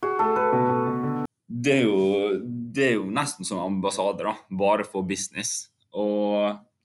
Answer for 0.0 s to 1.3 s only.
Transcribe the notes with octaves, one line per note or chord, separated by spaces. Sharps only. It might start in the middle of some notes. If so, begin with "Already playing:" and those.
F#4 G#4
A3 A4
A3 B4
B2
B2
B2
D3